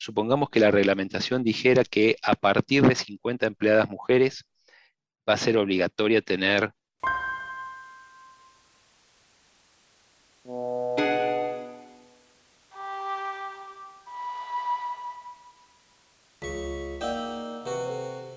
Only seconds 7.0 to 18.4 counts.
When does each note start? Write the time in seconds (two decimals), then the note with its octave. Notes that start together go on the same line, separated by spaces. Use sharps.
7.04 C6 G6
10.48 B2
10.97 D4 G#4 F#5
12.76 G4
14.10 B5
16.42 C#2 C#6 B6
17.01 A#3 D#4 D5 F#5 G5 E6
17.66 C3 F#4 B4
17.86 A4 C5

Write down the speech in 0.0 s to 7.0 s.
Supongamos que la reglamentación dijera que a partir de 50 empleadas mujeres va a ser obligatorio tener